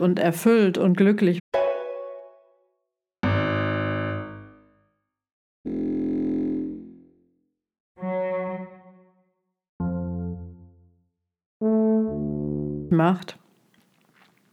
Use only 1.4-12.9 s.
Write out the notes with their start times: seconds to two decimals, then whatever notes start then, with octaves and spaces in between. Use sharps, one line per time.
1.54 F#4 B4 C#5 E5 G#5
3.23 G#1
5.65 F1
7.99 F#3
9.80 F2
11.61 A3
12.09 D2